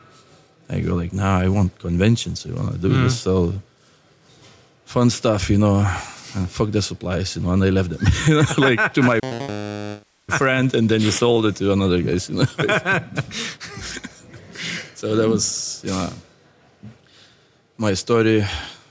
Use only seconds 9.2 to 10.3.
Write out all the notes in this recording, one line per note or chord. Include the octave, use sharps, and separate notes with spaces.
C3
A#2
C#3
G#2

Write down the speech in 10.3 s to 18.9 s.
friend and then you sold it to another guys you know so that was you know my story